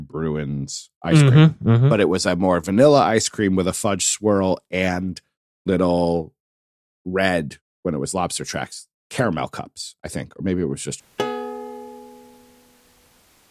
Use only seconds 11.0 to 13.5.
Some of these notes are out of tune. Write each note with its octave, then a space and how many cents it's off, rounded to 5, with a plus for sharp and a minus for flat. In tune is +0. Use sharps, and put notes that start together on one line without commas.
B3 +0 G#4 +25